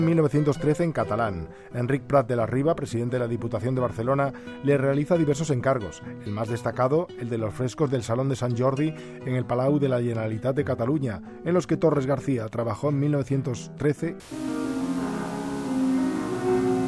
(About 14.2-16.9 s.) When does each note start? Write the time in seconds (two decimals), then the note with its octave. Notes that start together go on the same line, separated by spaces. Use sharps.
14.31 C3 D#4
14.47 A#3
14.64 C3 C#4
14.81 F3
14.98 C#2 G#3
15.14 C#2
15.32 C#3
15.48 C#2
15.64 C2 C4
15.81 F#3
15.98 F#3 D#4
16.15 A#2
16.31 C3 F#4
16.48 C2
16.65 F3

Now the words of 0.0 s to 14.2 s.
1913 en catalán. Enric Prat de la Riva, presidente de la Diputación de Barcelona, le realiza diversos encargos, el más destacado, el de los frescos del Salón de San Jordi en el Palau de la Generalitat de Cataluña, en los que Torres García trabajó en 1913